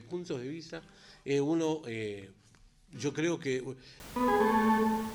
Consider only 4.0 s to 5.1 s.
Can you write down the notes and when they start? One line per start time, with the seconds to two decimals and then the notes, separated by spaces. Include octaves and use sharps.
4.16 B3
4.28 G#4
4.40 A3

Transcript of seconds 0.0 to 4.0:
puntos de vista, eh, uno, eh, yo creo que,